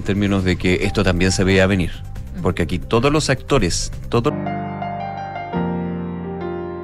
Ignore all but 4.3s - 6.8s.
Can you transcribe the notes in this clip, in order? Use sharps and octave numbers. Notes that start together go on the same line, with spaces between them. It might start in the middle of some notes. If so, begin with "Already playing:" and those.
Already playing: G1 G2 D3 F3 D#5
F5
F5
G5
G5
F5
F2 C3 F3 A#3 A#4
G4
F4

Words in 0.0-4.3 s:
términos de que esto también se veía venir. Porque aquí todos los actores, todos